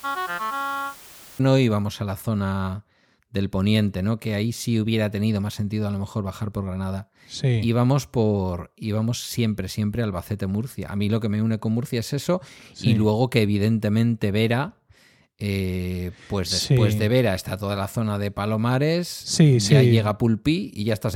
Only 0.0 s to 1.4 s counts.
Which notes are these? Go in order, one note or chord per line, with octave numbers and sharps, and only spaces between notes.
C#4
F#4
F3
A3
C#4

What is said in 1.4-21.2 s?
no íbamos a la zona del poniente, ¿no? Que ahí sí hubiera tenido más sentido a lo mejor bajar por Granada. Sí. Íbamos por, íbamos siempre, siempre Albacete Murcia. A mí lo que me une con Murcia es eso, Sí. y luego que evidentemente Vera, eh, pues Sí. después de Vera está toda la zona de Palomares, Sí, ya sí. llega Pulpí y ya estás